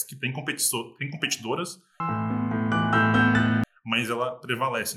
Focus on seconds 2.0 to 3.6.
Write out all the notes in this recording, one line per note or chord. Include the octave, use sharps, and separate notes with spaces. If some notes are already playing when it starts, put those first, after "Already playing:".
Already playing: E3 C6 E6
A2
B3
A2
E3 D6 F#6
A2 E6 G6
B3 E6 G6
A2 F#6 A6